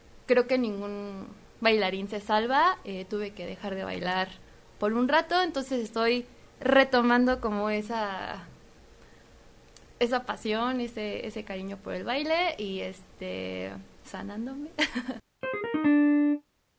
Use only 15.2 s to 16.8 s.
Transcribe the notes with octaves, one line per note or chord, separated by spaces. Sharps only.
C5
G#4
A#4
D#4
D4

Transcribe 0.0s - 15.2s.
creo que ningún bailarín se salva eh, tuve que dejar de bailar por un rato, entonces estoy retomando como esa esa pasión, ese ese cariño por el baile y este sanándome.